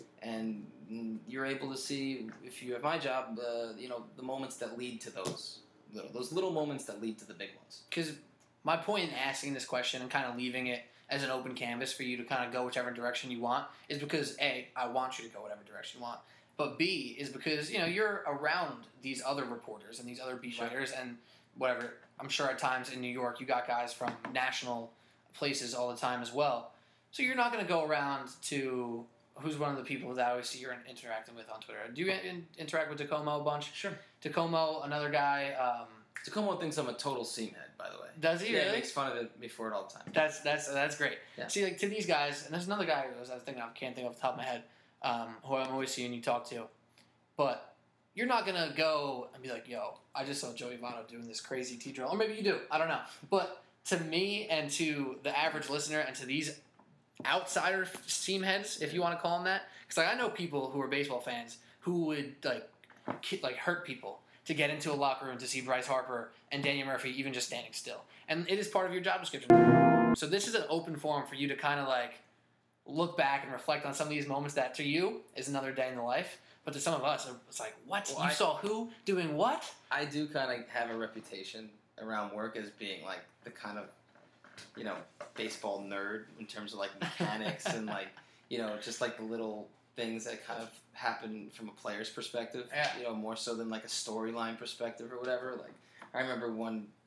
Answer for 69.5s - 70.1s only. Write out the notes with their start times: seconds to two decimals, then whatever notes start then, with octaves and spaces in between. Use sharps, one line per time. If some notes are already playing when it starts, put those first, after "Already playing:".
Already playing: C3 E3 A#3 F4
69.66 C3 E3 A#3